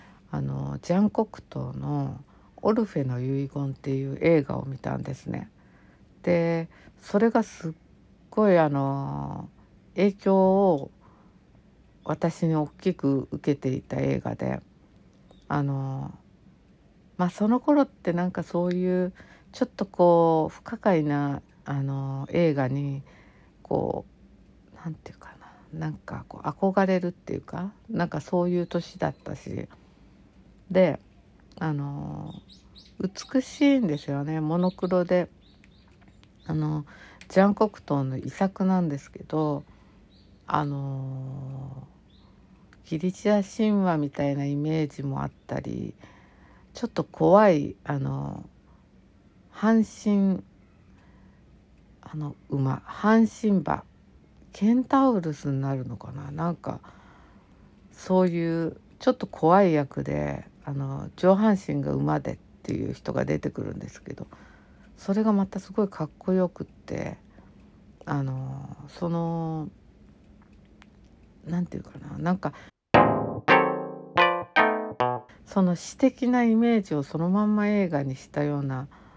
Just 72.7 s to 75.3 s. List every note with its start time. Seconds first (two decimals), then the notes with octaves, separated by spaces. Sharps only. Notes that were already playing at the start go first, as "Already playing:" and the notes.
72.94 A1 E2 A#2 D3 G#3 C4
73.48 D#3 F#3 C4 G4 A4 C#5
74.17 F3 B4 D5
74.56 A3 B3 D#4 G5
75.00 B2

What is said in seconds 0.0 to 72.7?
あのジャン・コクトーの「オルフェの遺言」っていう映画を見たんですね。でそれがすっごいあの影響を私に大きく受けていた映画であのまあその頃ってなんかそういうちょっとこう不可解なあの映画にこうなんていうかななんかこう憧れるっていうかなんかそういう年だったしであの美しいんですよねモノクロで。あのジャン・コクトーの遺作なんですけどあのギリシア神話みたいなイメージもあったりちょっと怖いあの阪神あの馬阪神馬ケンタウルスになるのかな？なんかそういうちょっと怖い役であの上半身が馬でっていう人が出てくるんですけどそれがまたすごいかっこよくってあのその何て言うかななんか